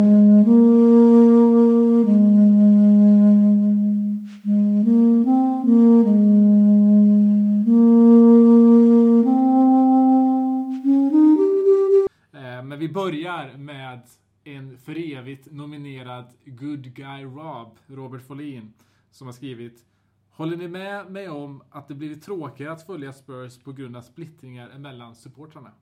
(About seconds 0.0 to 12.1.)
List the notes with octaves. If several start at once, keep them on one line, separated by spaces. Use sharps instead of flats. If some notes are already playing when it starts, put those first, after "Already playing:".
Already playing: G#3
A#3
G#3
G#3
A#3
C4
A#3
G#3
A#3
C4
C#4
D#4
G4
G4
G4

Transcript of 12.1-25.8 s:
Eh, Men vi börjar med en för evigt nominerad Good Guy Rob, Robert Folin, som har skrivit Håller ni med mig om att det blivit tråkigare att följa Spurs på grund av splittringar mellan supportrarna?